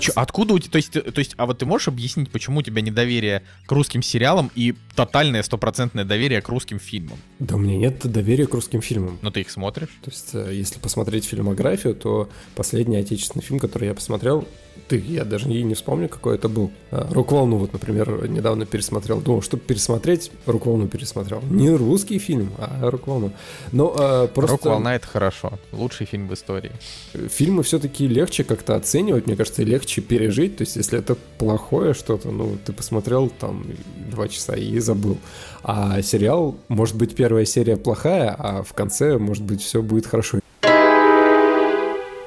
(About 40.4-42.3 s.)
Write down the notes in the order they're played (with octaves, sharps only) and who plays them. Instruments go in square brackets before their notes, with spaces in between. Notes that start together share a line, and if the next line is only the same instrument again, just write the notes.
[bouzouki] G#3 E4 [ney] D#4 [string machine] G4 G#4 B4